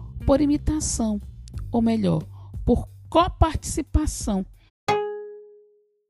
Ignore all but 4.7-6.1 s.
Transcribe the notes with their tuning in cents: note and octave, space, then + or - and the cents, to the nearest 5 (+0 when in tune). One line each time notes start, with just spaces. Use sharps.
G#4 +5